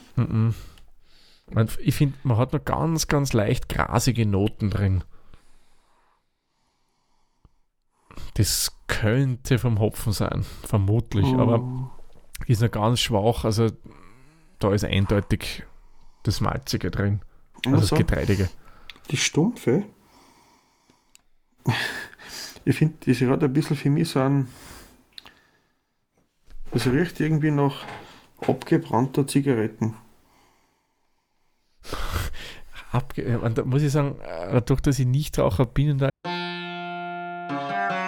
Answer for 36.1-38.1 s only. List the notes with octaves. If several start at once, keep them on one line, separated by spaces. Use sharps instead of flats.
F3
C#3
G3
F#3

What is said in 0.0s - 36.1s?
Mhm. Man, ich finde, man hat noch ganz, ganz leicht grasige Noten drin. Das könnte vom Hopfen sein, vermutlich, aber Mhm. ist noch ganz schwach. Also da ist eindeutig das Malzige drin, also Also, das Getreidige. die Stumpfe. Ich finde, das hat ein bisschen für mich so ein. Das riecht irgendwie nach abgebrannter Zigaretten. Abge äh, und da muss ich sagen, äh, dadurch, dass ich Nichtraucher bin und da